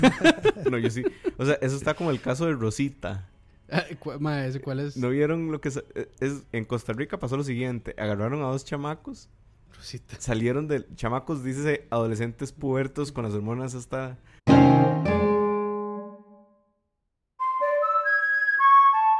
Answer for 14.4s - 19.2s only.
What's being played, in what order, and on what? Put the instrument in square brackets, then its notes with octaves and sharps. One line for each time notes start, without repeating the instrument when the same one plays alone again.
[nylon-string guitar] C3 D#3 C#4 F#4 C5 F5
G#3 D5
[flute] C6
D5
E6
G#6
C#6
A5